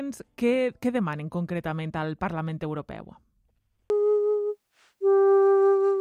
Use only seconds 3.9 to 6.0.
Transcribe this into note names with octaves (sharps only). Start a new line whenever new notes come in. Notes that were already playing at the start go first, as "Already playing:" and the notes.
Already playing: G#4
G4